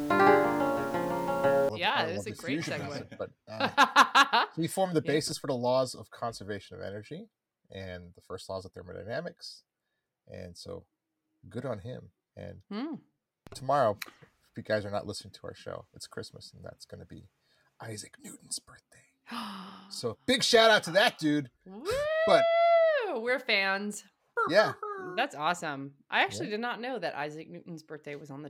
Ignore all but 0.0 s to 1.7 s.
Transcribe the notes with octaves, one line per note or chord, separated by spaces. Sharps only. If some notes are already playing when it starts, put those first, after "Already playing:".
Already playing: D3
G2 F4
G4
D3 G#4
A#3
C#4
C#3
F3
A#3
C#4
C#3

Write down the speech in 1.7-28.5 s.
Love- Yeah, I it's a great segue. But uh, he formed the Yeah. basis for the laws of conservation of energy, and the first laws of thermodynamics. And so, good on him. And Hmm. tomorrow, you guys are not listening to our show, it's Christmas, and that's going to be Isaac Newton's birthday. So, big shout out to that dude. But- we're fans. Yeah. That's awesome. I actually did not know that Isaac Newton's birthday was on the